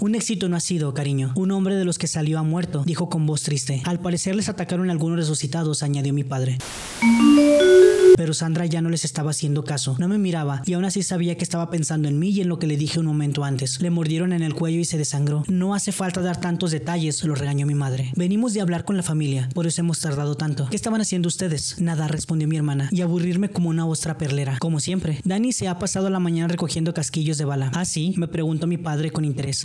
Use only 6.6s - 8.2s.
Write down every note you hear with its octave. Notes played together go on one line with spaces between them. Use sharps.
A#3
D4
D5
F#4
G#4
F#4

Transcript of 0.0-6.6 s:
Un éxito no ha sido, cariño. Un hombre de los que salió ha muerto, dijo con voz triste. Al parecer les atacaron algunos resucitados, añadió mi padre.